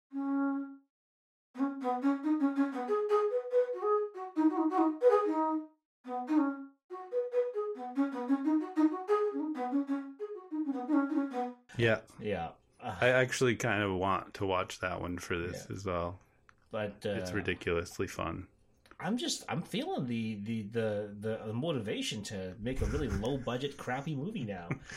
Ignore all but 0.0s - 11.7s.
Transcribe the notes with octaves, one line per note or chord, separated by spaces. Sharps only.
C#4
B3
C#4
B3
C#4
D#4
C#4
C#4
B3
G#4
G#4
B4
B4
F#4
G#4
F#4
D#4
F#4
D#4
F#4
D#4
B4
G#4
D#4
B3
D#4
C#4
F#4
B4
B4
G#4
B3
C#4
B3
C#4
D#4
F#4
D#4
F#4
G#4
G#4
C#4
D#4
B3
C#4
C#4
G#4
F#4
D#4
C#4
B3
D#4
C#4
D#4
C#4
B3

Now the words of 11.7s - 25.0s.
Yeah, Yeah, uh, I actually kind of want to watch that one for this as well. but uh, It's ridiculously fun. I'm just I'm feeling the the the the, motivation to make a really low budget crappy movie now.